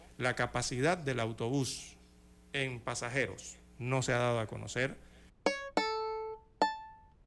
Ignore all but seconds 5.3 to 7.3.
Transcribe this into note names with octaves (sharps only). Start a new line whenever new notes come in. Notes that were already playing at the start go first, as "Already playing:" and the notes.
C#5
A4
A5